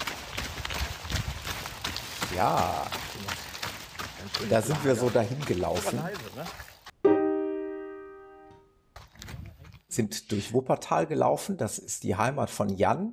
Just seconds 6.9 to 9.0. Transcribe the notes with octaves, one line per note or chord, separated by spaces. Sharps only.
D#4 G4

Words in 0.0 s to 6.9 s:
Ja, da sind wir so dahin gelaufen.